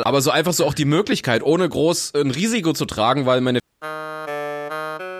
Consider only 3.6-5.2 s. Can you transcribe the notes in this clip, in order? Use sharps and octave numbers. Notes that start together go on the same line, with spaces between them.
D#3
D3
D#3
F#3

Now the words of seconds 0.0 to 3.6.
Aber so einfach so auch die Möglichkeit, ohne groß ein Risiko zu tragen, weil meine